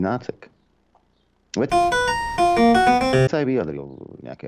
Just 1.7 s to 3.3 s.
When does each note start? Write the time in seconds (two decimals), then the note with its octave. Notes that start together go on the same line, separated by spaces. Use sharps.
1.72 F4
1.92 B4
2.08 A#5
2.38 F4
2.57 A#3
2.75 F#4
2.87 B3
3.01 C4
3.13 C3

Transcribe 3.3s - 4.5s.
sa aj vyjadril nejaké